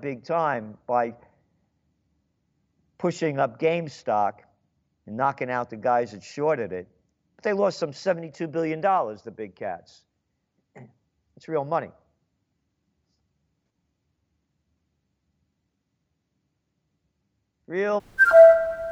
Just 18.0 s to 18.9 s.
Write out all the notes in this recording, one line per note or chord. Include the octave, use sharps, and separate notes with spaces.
G6
F6
E5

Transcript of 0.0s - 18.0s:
big time by pushing up GameStop and knocking out the guys that shorted it. But they lost some $72 billion, the big cats. It's real money. Real